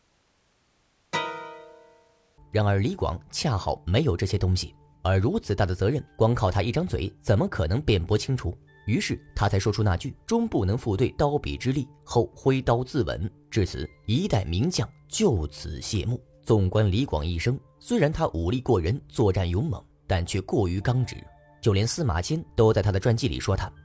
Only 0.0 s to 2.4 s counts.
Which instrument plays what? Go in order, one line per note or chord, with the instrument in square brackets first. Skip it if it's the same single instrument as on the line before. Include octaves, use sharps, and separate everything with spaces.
[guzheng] E4 A#4 B4 D#5